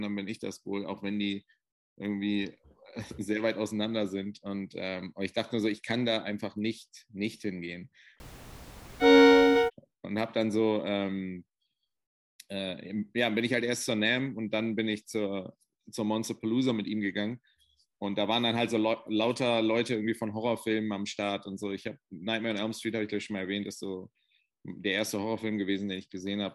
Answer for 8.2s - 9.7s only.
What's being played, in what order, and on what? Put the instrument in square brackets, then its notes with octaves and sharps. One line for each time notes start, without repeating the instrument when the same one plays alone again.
[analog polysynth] C#4 [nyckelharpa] A#4 F#5